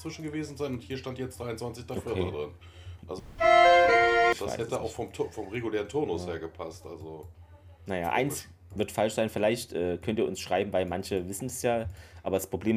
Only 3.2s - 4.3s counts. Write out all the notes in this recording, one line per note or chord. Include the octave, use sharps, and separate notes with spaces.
F4 E5
C5
F4 A#4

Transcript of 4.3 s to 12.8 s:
ich das hätte auch vom, vom regulären Turnus ja. her gepasst. Also, naja, eins wird falsch sein, vielleicht äh, könnt ihr uns schreiben, weil manche wissen es ja, aber das Problem